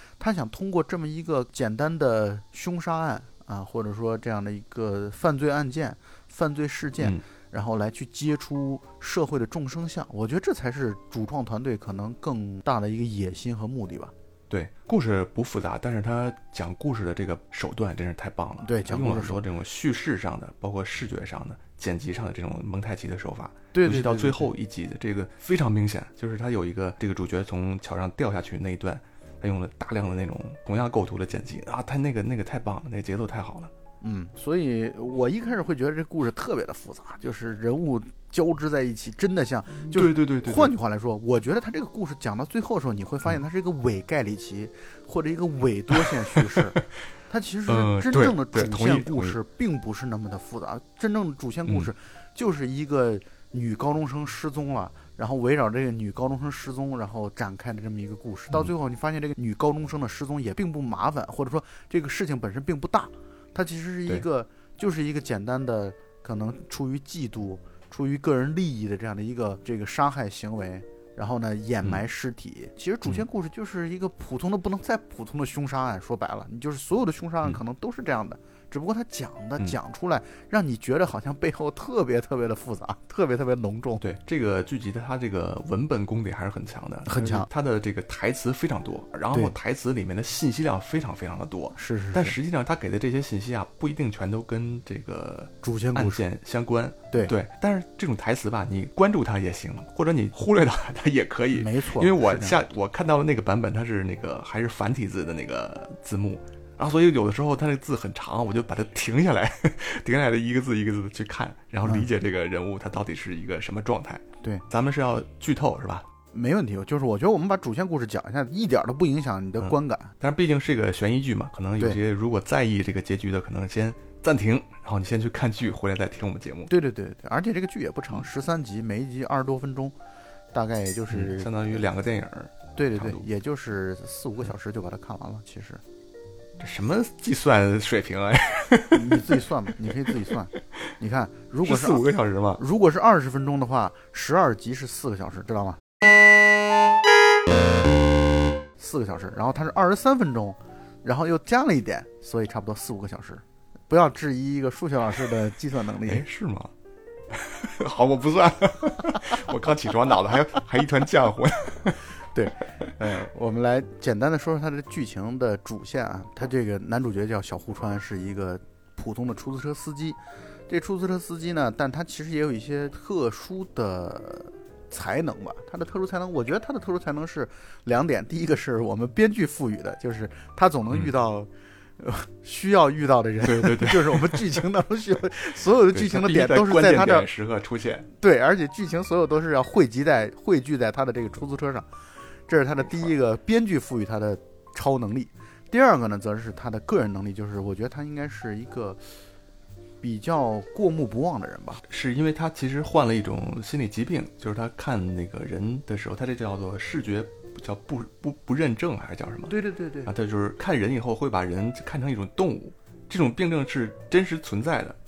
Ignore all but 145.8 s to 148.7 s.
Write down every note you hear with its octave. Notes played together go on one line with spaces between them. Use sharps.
G#3 B6
A5
G#4 A#4 B5
F2 A#2 C5
D2